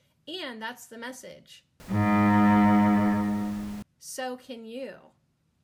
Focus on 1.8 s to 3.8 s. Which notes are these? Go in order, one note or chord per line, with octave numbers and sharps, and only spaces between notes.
G#2